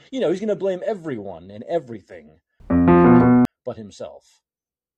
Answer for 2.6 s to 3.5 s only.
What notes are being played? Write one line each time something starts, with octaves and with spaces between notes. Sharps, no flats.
F2
F3
B2
B2